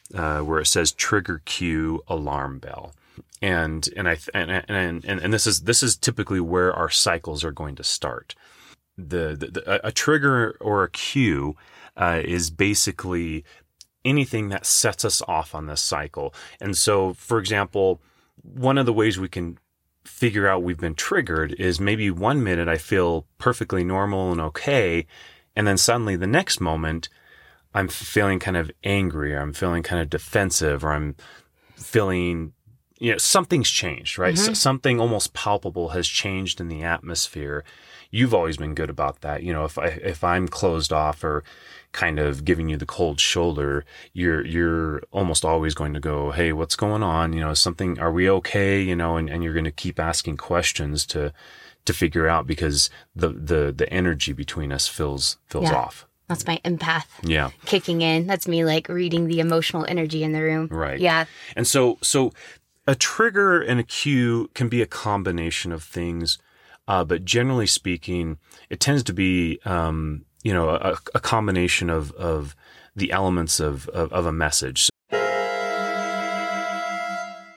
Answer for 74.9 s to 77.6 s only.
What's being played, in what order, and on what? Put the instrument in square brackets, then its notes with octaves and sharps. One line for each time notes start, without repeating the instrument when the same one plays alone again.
[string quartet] G3 E4 [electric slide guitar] G#4 A#4 C5 [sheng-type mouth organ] E5 F5